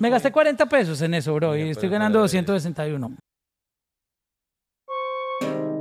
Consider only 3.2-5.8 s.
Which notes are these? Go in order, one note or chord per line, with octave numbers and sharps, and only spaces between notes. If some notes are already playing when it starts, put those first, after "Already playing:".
C5 C#6
C3 D#3 G3 G#3 C4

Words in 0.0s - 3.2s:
Me gasté 40 pesos en eso, bro, y Mira, estoy pero ganando para- 261.